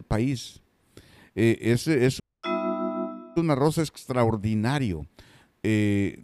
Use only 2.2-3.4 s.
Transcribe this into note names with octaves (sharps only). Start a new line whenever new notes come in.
G3 B3 D#4 F4 E5 E6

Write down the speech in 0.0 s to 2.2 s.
país. Eh, es,